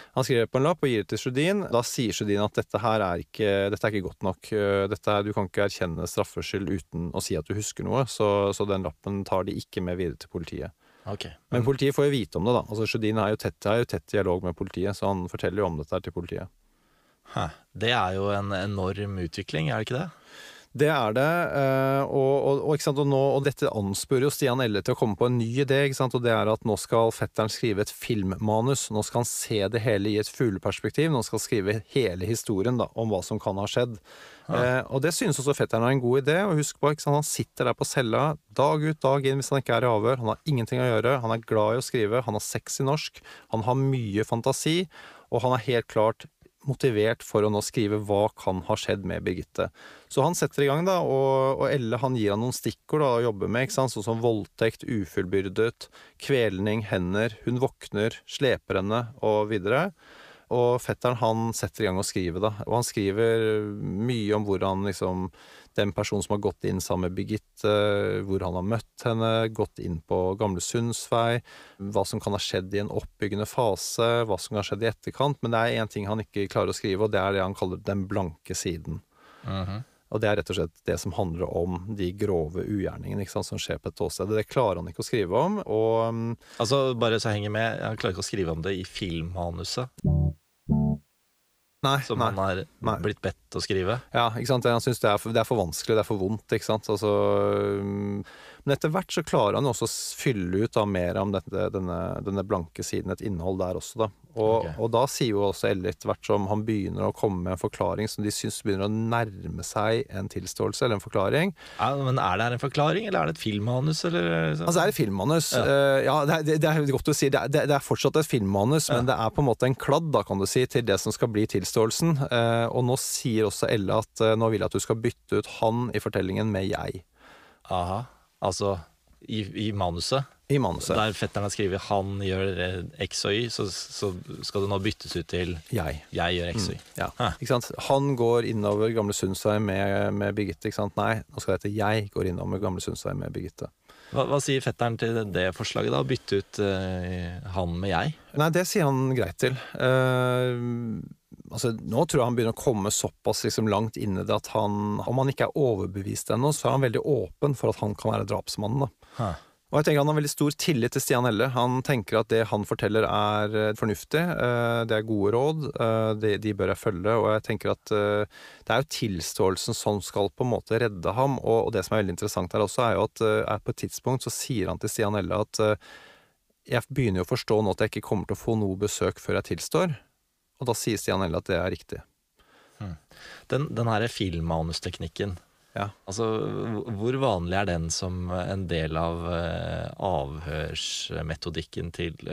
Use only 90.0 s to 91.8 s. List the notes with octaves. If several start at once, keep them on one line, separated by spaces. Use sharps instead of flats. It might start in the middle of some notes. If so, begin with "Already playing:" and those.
E2 D3 F#3
D2 D3 F#3 A3